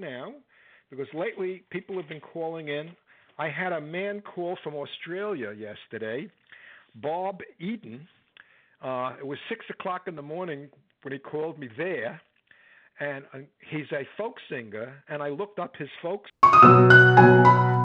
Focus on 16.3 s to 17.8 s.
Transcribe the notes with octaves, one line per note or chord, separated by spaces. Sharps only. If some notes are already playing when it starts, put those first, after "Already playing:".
C#6
D#6
B2 F#3 E6
F#6
B2 F#3 G#5
B5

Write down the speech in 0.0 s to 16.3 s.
now because lately people have been calling in. I had a man call from Australia yesterday, Bob Eben. Uh, it was six o'clock in the morning when he called me there, and uh, he's a folk singer. And I looked up his folk